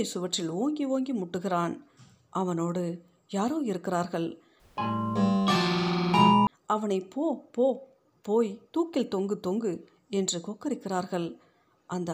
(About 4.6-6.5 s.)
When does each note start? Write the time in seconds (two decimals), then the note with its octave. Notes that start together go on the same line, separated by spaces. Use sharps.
4.78 A2 G3 G#5 C6
5.16 G2
5.48 F3 F#4 D#5 F#5 G5 A5 D6
6.14 B2 G#3 G#5 A#5 B5